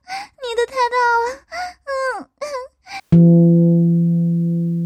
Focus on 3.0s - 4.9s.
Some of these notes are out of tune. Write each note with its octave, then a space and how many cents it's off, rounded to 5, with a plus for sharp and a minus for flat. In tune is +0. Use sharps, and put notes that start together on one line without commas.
E3 +45